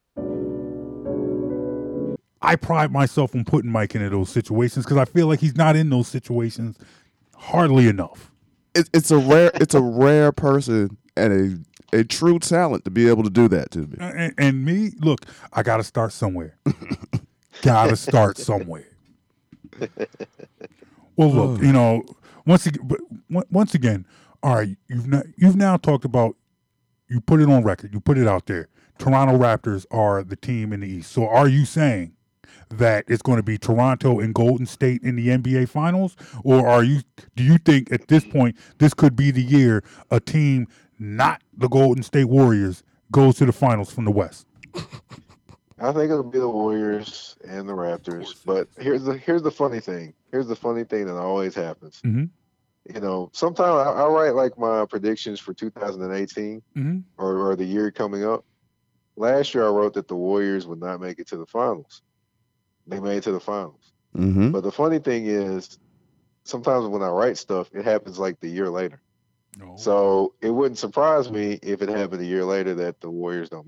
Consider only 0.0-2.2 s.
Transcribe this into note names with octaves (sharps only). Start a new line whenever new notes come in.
C#2 B2 F#3 B3 D4 D5
C#2 B2 F#3 B3 D4 C#5
C#5
B4
C#3 F3 A3 C#4 B4